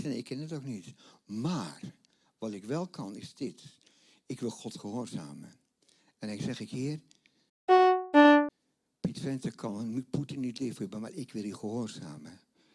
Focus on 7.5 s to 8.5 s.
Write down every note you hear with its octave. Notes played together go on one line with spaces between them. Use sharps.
F#4
D4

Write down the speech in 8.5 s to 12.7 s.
Piet Venter kan Poetin niet lief hebben, maar ik wil u gehoorzamen.